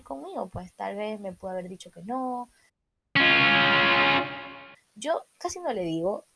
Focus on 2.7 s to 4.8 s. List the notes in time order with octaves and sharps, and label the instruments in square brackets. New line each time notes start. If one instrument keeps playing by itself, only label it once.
[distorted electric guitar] C#4 F4